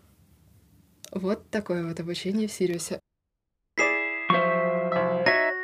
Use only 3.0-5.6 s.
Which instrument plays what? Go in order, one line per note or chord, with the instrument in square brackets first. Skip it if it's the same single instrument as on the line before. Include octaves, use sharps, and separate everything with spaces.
[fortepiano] E4 G#4 D5 [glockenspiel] B6 C7 E7
[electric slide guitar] F3 F#3 C5 [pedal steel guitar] E5 C#6
[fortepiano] C2 E5
[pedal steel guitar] D#4 E5 [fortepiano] F#4 [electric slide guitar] C#5 [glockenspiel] A#6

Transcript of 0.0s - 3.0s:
Вот такое вот обучение в Сириусе.